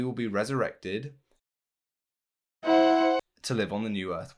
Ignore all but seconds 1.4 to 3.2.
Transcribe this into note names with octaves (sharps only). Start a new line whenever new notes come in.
E4 C5 F#5